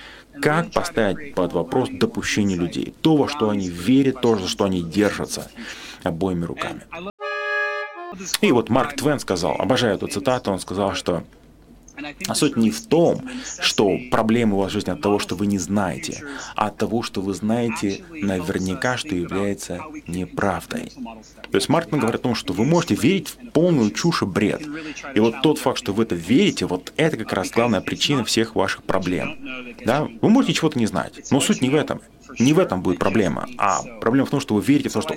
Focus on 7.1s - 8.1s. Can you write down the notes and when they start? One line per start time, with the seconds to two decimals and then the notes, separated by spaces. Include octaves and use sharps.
7.20 G#4 D5 G#5
7.96 F4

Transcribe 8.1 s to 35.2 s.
И вот Марк Твен сказал, обожаю эту цитату, он сказал, что а суть не в том, что проблемы у вас в жизни от того, что вы не знаете, а от того, что вы знаете наверняка, что является неправдой. То есть Мартин говорит о том, что вы можете верить в полную чушь и бред. И вот тот факт, что вы это верите, вот это как раз главная причина всех ваших проблем. Да? Вы можете чего-то не знать, но суть не в этом. Не в этом будет проблема, а проблема в том, что вы верите в то, что